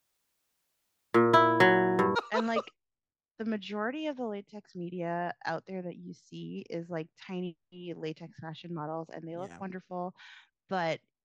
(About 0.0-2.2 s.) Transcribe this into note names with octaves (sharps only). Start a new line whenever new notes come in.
A#2
E4
F#3
G2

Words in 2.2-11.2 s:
and like the majority of the latex media out there that you see is like tiny latex fashion models and they look yeah. wonderful. But